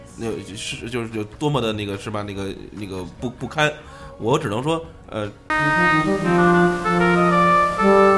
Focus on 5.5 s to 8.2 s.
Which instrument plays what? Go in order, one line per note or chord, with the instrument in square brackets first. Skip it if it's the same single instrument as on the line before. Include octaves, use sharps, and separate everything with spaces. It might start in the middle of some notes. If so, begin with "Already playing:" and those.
Already playing: [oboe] D#4
[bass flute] D3
F3
D#3
G3
[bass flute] F3 [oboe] C4
[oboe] D4
D4
[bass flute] F3 [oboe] A4
[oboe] A#4
D#5
D5
[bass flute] G3 [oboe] A4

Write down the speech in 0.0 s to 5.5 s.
那是就是就多么的那个是吧？那个那个不不堪，我只能说呃，